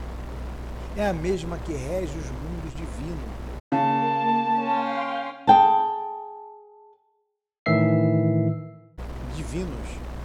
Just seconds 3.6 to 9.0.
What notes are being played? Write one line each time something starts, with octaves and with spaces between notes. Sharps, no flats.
C#3 A#3 A5
C#4 F5 G5 C6
G#4 G5 A5
A2 D#3 E3 E5 C7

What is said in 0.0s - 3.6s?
é a mesma que rege os mundos divino,